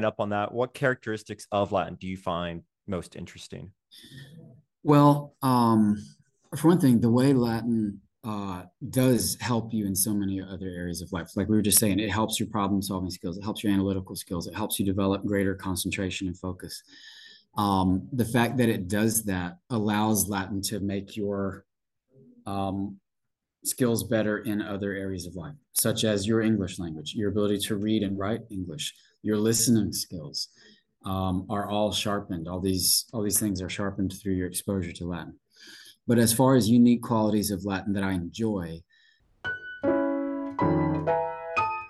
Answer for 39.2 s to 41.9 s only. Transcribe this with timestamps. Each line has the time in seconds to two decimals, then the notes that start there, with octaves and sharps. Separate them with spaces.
39.45 F#6
39.83 C#4 E4
40.59 F2 D#3 C#4 B5
41.07 B4 E5 G#5 A#5
41.57 A5 D#6 D#7